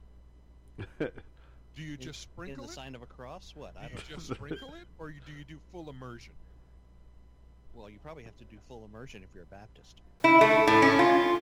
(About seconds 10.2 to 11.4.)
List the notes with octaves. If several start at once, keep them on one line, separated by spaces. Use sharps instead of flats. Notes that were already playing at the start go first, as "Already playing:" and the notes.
E4
A3
A2
C#4
F4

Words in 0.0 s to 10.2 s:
Do you In- just In sprinkle the it? sign of a cross? What? Do I you don't. just sprinkle it, or you, do you do full immersion? Well, you probably have to do full immersion if you're a Baptist.